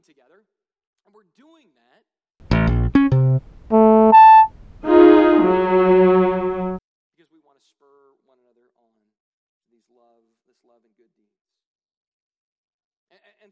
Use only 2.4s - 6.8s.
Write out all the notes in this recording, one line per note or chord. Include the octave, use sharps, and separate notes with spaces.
A1
A#1
C#4
C3
A3
A5
D#4 F4 G#4
F#3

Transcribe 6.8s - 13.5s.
because we want to spur one another on to these love, this love and good deeds. And, and